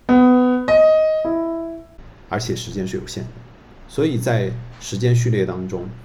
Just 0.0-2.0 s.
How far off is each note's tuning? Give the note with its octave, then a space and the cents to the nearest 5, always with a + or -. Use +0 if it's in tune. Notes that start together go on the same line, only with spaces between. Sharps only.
B3 +20
D#5 +10
E4 +5